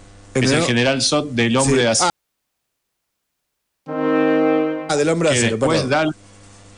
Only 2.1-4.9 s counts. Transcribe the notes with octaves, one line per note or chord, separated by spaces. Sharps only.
D#3 C4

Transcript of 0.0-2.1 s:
es el, general Sod del Hombre de Acero.